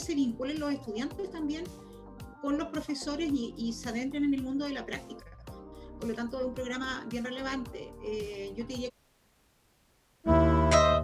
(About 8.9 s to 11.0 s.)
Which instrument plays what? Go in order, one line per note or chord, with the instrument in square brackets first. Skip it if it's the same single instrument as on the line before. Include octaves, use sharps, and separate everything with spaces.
[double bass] D#2 [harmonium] E4
[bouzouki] C5 D#5 E5